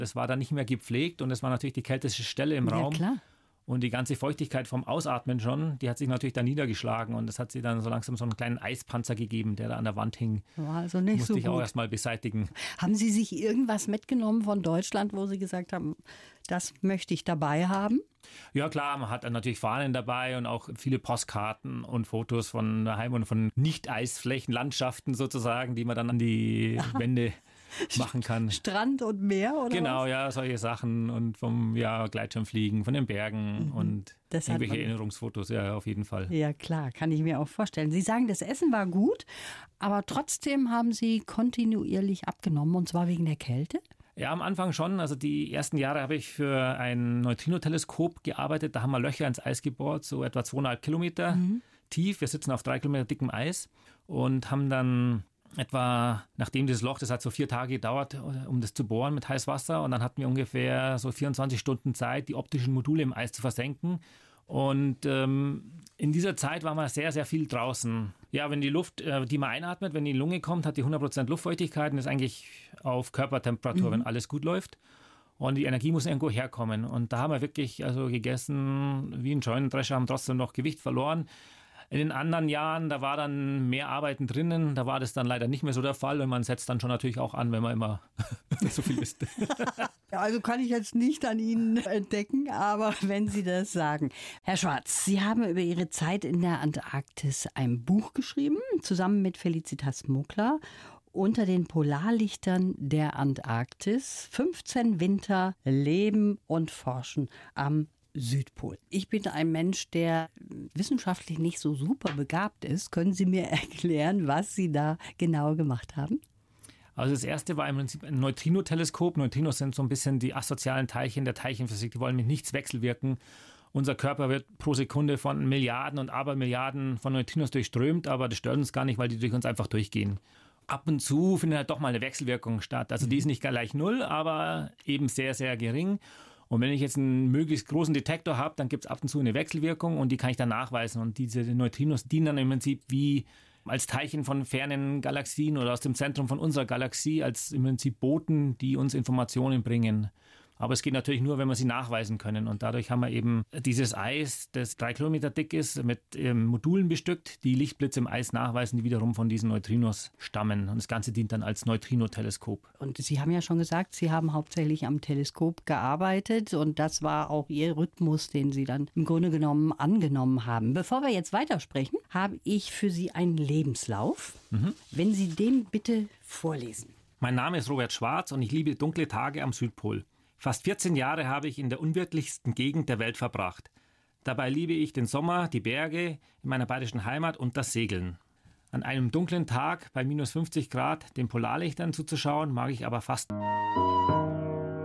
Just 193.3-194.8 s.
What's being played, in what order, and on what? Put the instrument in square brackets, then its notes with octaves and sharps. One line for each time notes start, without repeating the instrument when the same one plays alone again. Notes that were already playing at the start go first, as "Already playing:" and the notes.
Already playing: [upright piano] G#2
[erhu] A#5
[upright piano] F#2 [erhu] B5
[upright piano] D#3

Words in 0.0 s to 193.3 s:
das war dann nicht mehr gepflegt und es war natürlich die kälteste Stelle im ja, Raum. Klar. Und die ganze Feuchtigkeit vom Ausatmen schon, die hat sich natürlich da niedergeschlagen und das hat sie dann so langsam so einen kleinen Eispanzer gegeben, der da an der Wand hing. War also nicht Musste so ich gut. auch erstmal beseitigen. Haben Sie sich irgendwas mitgenommen von Deutschland, wo Sie gesagt haben, das möchte ich dabei haben? Ja klar, man hat dann natürlich Fahnen dabei und auch viele Postkarten und Fotos von daheim und von Nicht-Eisflächen, Landschaften sozusagen, die man dann an die. Wände machen kann. Strand und Meer, oder? Genau, was? ja, solche Sachen und vom ja, Gleitschirmfliegen, von den Bergen mhm. und das irgendwelche Erinnerungsfotos, ja, auf jeden Fall. Ja, klar, kann ich mir auch vorstellen. Sie sagen, das Essen war gut, aber trotzdem haben Sie kontinuierlich abgenommen und zwar wegen der Kälte? Ja, am Anfang schon. Also die ersten Jahre habe ich für ein Neutrino-Teleskop gearbeitet. Da haben wir Löcher ins Eis gebohrt, so etwa zweieinhalb Kilometer mhm. tief. Wir sitzen auf drei Kilometer dickem Eis und haben dann etwa, nachdem dieses Loch, das hat so vier Tage gedauert, um das zu bohren mit Heißwasser. Und dann hatten wir ungefähr so 24 Stunden Zeit, die optischen Module im Eis zu versenken. Und ähm, in dieser Zeit war man sehr, sehr viel draußen. Ja, wenn die Luft, äh, die man einatmet, wenn die Lunge kommt, hat die 100% Luftfeuchtigkeit und ist eigentlich auf Körpertemperatur, mhm. wenn alles gut läuft. Und die Energie muss irgendwo herkommen. Und da haben wir wirklich also gegessen wie ein Scheunendrescher, haben trotzdem noch Gewicht verloren. In den anderen Jahren, da war dann mehr Arbeiten drinnen, da war das dann leider nicht mehr so der Fall und man setzt dann schon natürlich auch an, wenn man immer so viel isst. Ja, also kann ich jetzt nicht an Ihnen entdecken, aber wenn Sie das sagen. Herr Schwarz, Sie haben über Ihre Zeit in der Antarktis ein Buch geschrieben, zusammen mit Felicitas Muckler unter den Polarlichtern der Antarktis. 15 Winter leben und forschen am Südpol. Ich bin ein Mensch, der wissenschaftlich nicht so super begabt ist. Können Sie mir erklären, was Sie da genau gemacht haben? Also das erste war im Prinzip ein Neutrino-Teleskop. Neutrinos sind so ein bisschen die asozialen Teilchen der Teilchenphysik. Die wollen mit nichts wechselwirken. Unser Körper wird pro Sekunde von Milliarden und Abermilliarden von Neutrinos durchströmt, aber das stört uns gar nicht, weil die durch uns einfach durchgehen. Ab und zu findet halt doch mal eine Wechselwirkung statt. Also die ist nicht gleich null, aber eben sehr, sehr gering. Und wenn ich jetzt einen möglichst großen Detektor habe, dann gibt es ab und zu eine Wechselwirkung und die kann ich dann nachweisen. Und diese Neutrinos dienen dann im Prinzip wie als Teilchen von fernen Galaxien oder aus dem Zentrum von unserer Galaxie, als im Prinzip Boten, die uns Informationen bringen. Aber es geht natürlich nur, wenn wir sie nachweisen können. Und dadurch haben wir eben dieses Eis, das drei Kilometer dick ist, mit ähm, Modulen bestückt, die Lichtblitze im Eis nachweisen, die wiederum von diesen Neutrinos stammen. Und das Ganze dient dann als Neutrino-Teleskop. Und Sie haben ja schon gesagt, Sie haben hauptsächlich am Teleskop gearbeitet und das war auch Ihr Rhythmus, den Sie dann im Grunde genommen angenommen haben. Bevor wir jetzt weitersprechen, habe ich für Sie einen Lebenslauf. Mhm. Wenn Sie den bitte vorlesen. Mein Name ist Robert Schwarz und ich liebe dunkle Tage am Südpol. Fast 14 Jahre habe ich in der unwirtlichsten Gegend der Welt verbracht. Dabei liebe ich den Sommer, die Berge in meiner bayerischen Heimat und das Segeln. An einem dunklen Tag bei minus 50 Grad den Polarlichtern zuzuschauen, mag ich aber fast